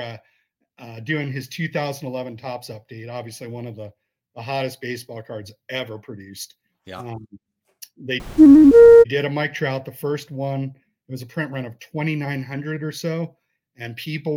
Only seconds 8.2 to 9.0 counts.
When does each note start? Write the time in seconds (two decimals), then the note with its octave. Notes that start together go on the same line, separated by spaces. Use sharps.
8.38 D#4
8.46 C#4
8.55 D#4
8.64 C#4
8.72 A#4